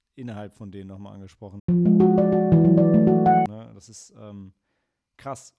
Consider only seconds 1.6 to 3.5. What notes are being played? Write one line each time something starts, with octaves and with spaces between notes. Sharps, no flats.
F3
G#3
F#4
D5
F#4
E3
F#3
D5
A3
F#4
F#5